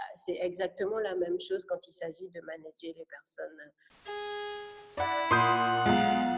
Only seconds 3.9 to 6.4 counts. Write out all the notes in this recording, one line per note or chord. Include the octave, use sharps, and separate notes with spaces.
G#4
E4 D5 F#5 B5
A#2 F#5 C6 D#6 G6
B1 G#3 F4 F5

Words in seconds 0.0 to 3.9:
exactement la même chose quand il s'agit de manager les personnes,